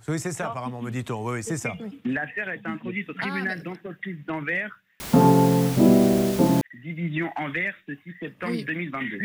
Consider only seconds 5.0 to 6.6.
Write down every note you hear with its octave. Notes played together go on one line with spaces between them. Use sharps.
C3 F3 A3 C#4
B2 G3 B3 E4
C3 F3 G#3 C#4 E4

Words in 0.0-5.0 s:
Oui, c'est ça, apparemment, me dit-on. Oui, oui, c'est ça. L'affaire a été introduite au tribunal d'entreprise d'Anvers,